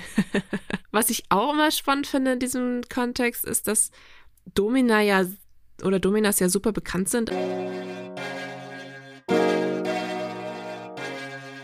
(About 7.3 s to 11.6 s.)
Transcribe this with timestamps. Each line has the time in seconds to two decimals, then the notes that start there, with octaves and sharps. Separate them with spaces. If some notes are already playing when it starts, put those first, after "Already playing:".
Already playing: A#2 F#3 C#4 F#4 C5 D#5
8.17 C3
9.28 C3 F#3 A#3 D#4 G#4
9.85 A#2
10.97 C3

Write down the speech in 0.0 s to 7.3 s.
Was ich auch immer spannend finde in diesem Kontext ist, dass Domina ja oder Dominas ja super bekannt sind.